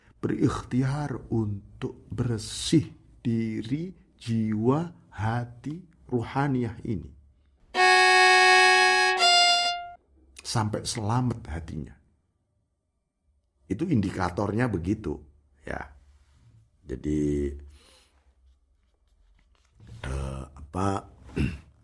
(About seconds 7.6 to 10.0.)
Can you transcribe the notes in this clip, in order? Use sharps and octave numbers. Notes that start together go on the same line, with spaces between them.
F#4 G#5
F5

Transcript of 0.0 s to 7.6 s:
berikhtiar untuk bersih diri, jiwa, hati, ruhaniah ini.